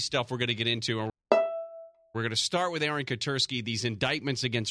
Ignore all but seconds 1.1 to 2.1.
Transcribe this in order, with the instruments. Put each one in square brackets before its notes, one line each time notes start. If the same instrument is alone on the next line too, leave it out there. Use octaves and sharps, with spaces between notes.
[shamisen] E5